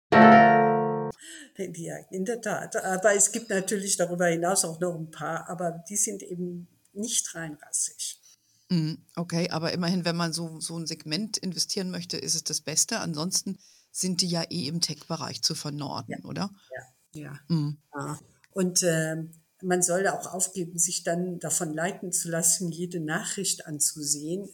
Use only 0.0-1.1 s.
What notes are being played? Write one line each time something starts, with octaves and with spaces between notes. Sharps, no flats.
D3 F3 A3 A#4
A4
A#4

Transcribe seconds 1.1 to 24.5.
ja, in der Tat. Aber es gibt natürlich darüber hinaus auch noch ein paar, aber die sind eben nicht reinrassig. Mhm, okay, aber immerhin, wenn man so, so ein Segment investieren möchte, ist es das Beste. Ansonsten sind die ja eh im Tech-Bereich zu vernorden, ja. oder? Ja, ja. Mhm. ja. Und äh, man soll auch aufgeben, sich dann davon leiten zu lassen, jede Nachricht anzusehen.